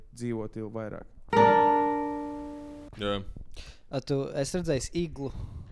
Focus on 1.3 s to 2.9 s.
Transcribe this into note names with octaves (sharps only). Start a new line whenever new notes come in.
D4 A#4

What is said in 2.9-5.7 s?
Jā. A, Tu esi redzējis iglu.